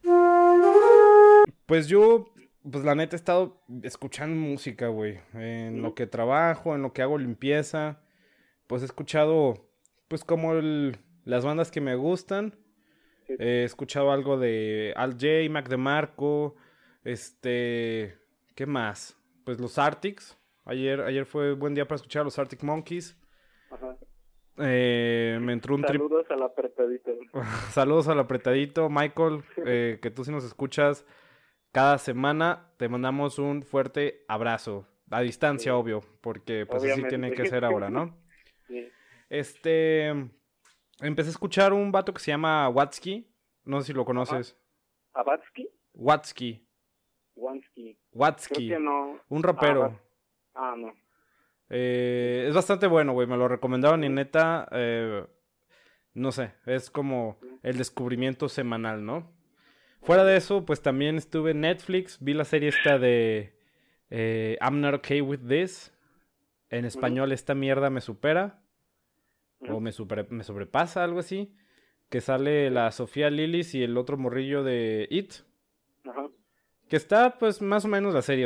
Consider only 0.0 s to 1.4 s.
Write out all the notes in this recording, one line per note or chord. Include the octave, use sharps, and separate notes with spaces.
F4
G4
G#4
A#4
G#4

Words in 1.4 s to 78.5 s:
pues yo, pues la neta he estado escuchando música, güey. En lo que trabajo, en lo que hago limpieza. Pues he escuchado, pues como el, las bandas que me gustan. he escuchado algo de Al J, Mac DeMarco, este, ¿qué más? Pues los Arctics. Ayer, ayer fue buen día para escuchar a los Arctic Monkeys. Ajá. Eh, me entró un Saludos al apretadito. Saludos al apretadito. Michael, eh, que tú sí nos escuchas cada semana, te mandamos un fuerte abrazo. A distancia, obvio, porque pues así tiene que ser ahora, ¿no? Sí. Este, empecé a escuchar un vato que se llama Watsky. No sé si lo conoces. ¿A Watsky? Watsky. Watsky. Watsky. Un rapero. Ah, ah no. Eh, es bastante bueno, güey. Me lo recomendaron y neta, eh, no sé, es como el descubrimiento semanal, ¿no? Fuera de eso, pues también estuve en Netflix, vi la serie esta de eh, I'm Not Okay With This. En español, esta mierda me supera o me, me sobrepasa, algo así. Que sale la Sofía Lillis y el otro morrillo de It. Que está, pues, más o menos la serie.